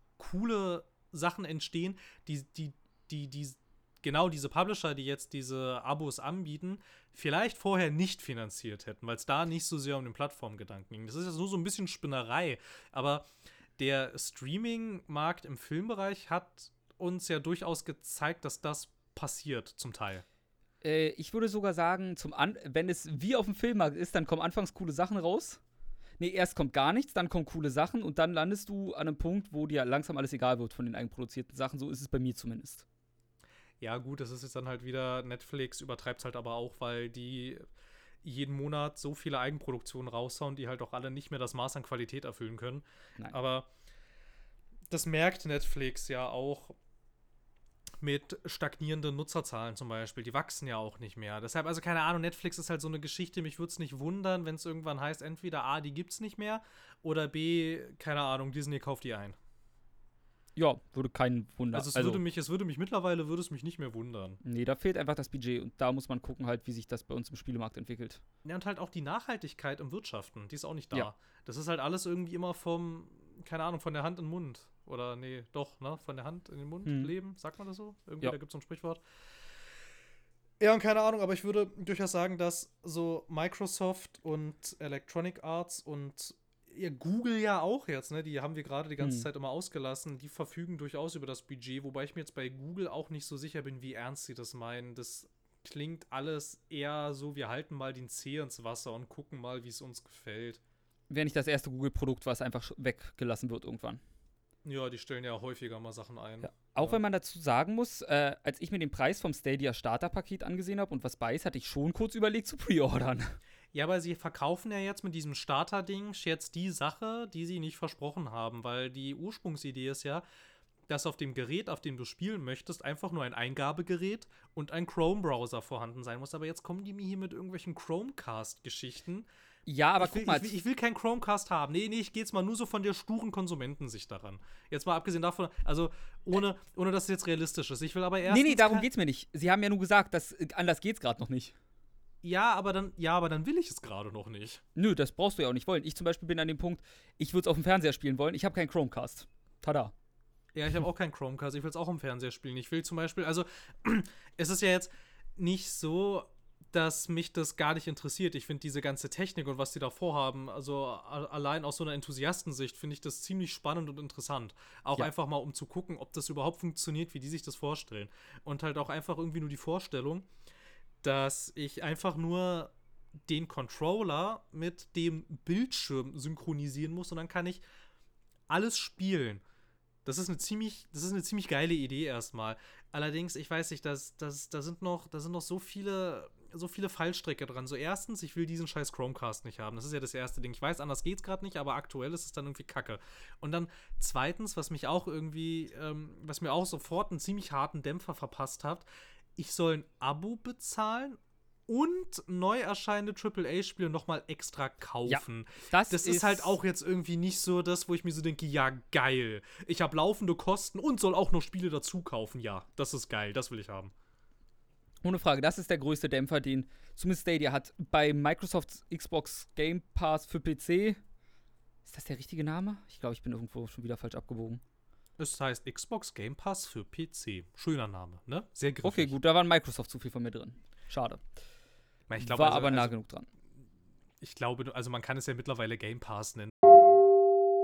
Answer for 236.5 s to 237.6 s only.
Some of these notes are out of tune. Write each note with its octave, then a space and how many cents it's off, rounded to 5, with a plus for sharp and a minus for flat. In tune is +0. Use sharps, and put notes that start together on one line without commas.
G4 +0 F5 -15